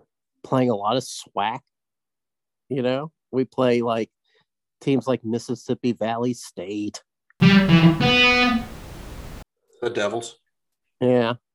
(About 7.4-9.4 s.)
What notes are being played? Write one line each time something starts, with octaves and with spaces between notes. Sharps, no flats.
G3
E3
B3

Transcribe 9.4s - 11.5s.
the Devils. Yeah,